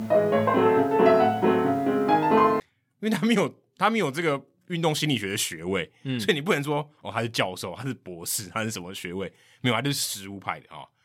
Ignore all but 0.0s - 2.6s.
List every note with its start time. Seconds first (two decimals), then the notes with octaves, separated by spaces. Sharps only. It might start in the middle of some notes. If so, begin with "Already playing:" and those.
Already playing: A2
0.10 E3 D#5
0.14 G#3
0.32 A2 C#5
0.47 C5
0.54 F#3 A3 C4
0.62 A4
0.76 C#3 G#4
0.91 A4
0.99 F#3 A3 C4
1.06 E5
1.20 A2 F#5
1.42 F#3 A3 C4
1.64 C#3
1.86 G#3 C4
2.08 D#3 G#5
2.22 A5
2.30 A3 C4
2.37 C6